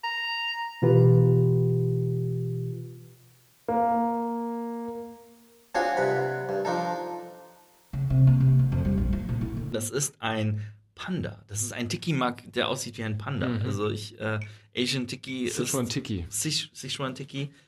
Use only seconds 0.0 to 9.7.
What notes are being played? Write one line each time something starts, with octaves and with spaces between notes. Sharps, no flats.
A#5
B2 E3 F4 G4 B4
A#3
C4 D4 F4 F#4 G#4 C#5
G2 C3 F#5 B5
G2
F3 D4 D#4 A4
C#3
C3
A#3
C3
D3
F2
G3
A#1
F3
A#2
E4
D3